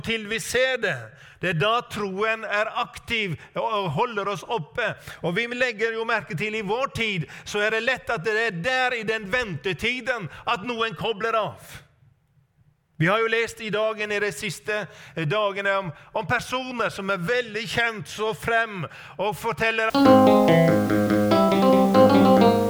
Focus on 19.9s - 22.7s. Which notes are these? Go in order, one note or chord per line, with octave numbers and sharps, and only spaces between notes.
C#4
G#2 C4
G#3
E3
G#2
G#2
G#2
G3 E4
G3
C4
G3
G#2 C4
G3 C#4
C4
G#2 A#3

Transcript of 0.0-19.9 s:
til vi ser det. Det er da troen er aktiv og holder oss oppe. Og vi legger jo merke til i vår tid så er det lett at det er der i den ventetiden at noen kobler av. Vi har jo lest i dagen i de siste dagene om, om, personer som er veldig kjent så frem og forteller